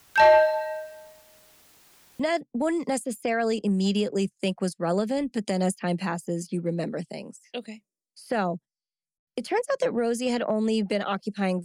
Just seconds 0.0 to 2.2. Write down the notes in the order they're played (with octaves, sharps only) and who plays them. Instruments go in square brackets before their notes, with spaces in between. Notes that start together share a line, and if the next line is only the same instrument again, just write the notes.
[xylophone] D#5 A5 G6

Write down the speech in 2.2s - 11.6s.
ne- wouldn't necessarily immediately think was relevant, but then as time passes, you remember things. Okay. So it turns out that Rosie had only been occupying